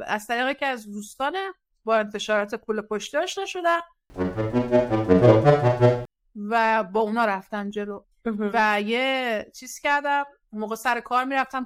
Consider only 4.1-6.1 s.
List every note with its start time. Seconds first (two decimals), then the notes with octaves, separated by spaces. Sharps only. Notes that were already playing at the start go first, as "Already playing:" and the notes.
4.17 F#2
4.35 A2
4.52 B2
4.70 B2
4.89 A2
5.07 F#2
5.21 B2
5.25 A2
5.44 D3
5.62 B2
5.80 B2